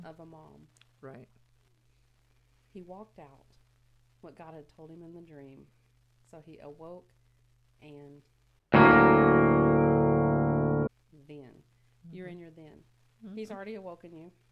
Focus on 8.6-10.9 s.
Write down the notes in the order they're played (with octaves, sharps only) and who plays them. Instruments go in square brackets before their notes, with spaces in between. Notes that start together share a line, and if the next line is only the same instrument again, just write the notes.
[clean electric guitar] D2 A2 F#3 A#3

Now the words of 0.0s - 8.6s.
of a mom. Right. He walked out what God had told him in the dream. So he awoke and